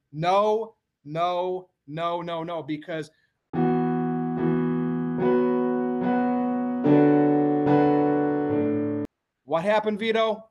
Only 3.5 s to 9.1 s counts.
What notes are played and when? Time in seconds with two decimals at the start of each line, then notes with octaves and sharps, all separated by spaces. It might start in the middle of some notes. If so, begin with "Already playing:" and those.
3.53 E3 B3 F#4
4.36 E3 B3 F#4
5.18 F#3 B3 F#4 B4
6.01 F#3 B3 F#4 B4
6.84 D3 F#3 D4 F#4 B4
7.66 D3 F#3 D4 F#4 B4
8.49 A2 A3 D4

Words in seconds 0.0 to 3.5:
No, no, no, no, no, because